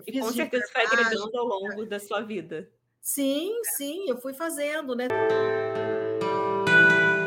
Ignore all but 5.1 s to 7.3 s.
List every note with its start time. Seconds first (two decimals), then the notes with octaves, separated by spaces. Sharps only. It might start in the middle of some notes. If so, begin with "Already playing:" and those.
Already playing: A2 E4 G4 A4
5.30 C4
5.75 A2
6.21 G3
6.67 E3 B4
6.90 B4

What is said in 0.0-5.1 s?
fiz e com certeza foi agregando ao longo da sua vida. Sim, sim, eu fui fazendo, né?